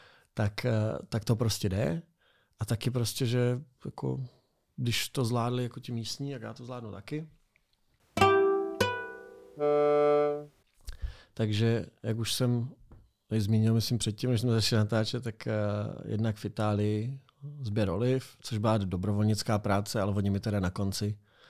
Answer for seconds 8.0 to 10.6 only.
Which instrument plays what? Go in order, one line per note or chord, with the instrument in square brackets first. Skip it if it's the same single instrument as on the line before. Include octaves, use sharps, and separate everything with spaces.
[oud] E4 G4
B4
[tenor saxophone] D3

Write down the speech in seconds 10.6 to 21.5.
Takže jak už jsem zmínil, myslím předtím, než jsme začali natáčet, tak uh, jednak v Itálii sběr oliv, což byla dobrovolnická práce, ale oni mi teda na konci